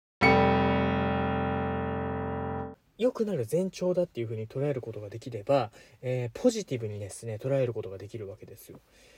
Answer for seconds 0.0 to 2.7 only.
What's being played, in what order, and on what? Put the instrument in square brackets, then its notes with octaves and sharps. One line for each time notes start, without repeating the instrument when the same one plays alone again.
[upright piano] F1 G3 C#7